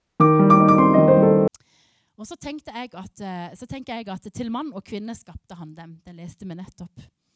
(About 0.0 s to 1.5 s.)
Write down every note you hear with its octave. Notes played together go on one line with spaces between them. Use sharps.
D#3 D6
G3
D6
D#4
D6
C4 C6
D#3 D#5
C5
G3
A4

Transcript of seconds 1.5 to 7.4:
Og så, at, eh, så tenker jeg at til mann og kvinne skapte han dem. Det leste vi nettopp.